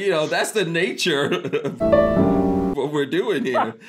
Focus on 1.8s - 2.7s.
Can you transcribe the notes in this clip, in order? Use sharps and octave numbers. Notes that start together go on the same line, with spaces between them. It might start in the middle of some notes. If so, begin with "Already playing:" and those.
Already playing: G2 E3 A3 D4 E5
D5
F#2 C#3 G3 D4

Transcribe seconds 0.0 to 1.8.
you know, that's the nature of